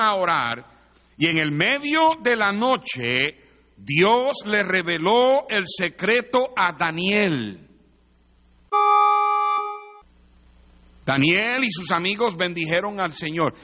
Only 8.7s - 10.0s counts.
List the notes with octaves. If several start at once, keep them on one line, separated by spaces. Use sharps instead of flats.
G#4 D6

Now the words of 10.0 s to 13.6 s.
Daniel y sus amigos bendijeron al Señor.